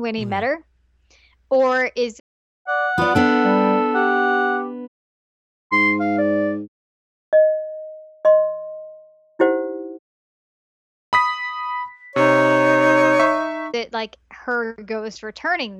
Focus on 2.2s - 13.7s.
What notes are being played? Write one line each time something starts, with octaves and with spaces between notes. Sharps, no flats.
D5 F#5
B3 F4 D5
B3 D4 A4 G5
G3
G4 F#5
G#2 C6
F5
D5
D#5
D#5 C6
D#4 E4 G4 C5 F#5
B5 D#6 B6
C3 D#4 C#5
E5 C#6